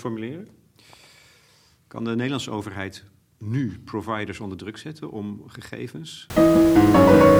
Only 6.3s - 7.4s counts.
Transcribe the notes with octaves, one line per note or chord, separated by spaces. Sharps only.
E3 D#5
E3
G#2
F#2 C#5
B4
D#3
C#5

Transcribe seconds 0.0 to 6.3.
formuleren. Kan de Nederlandse overheid nu providers onder druk zetten om gegevens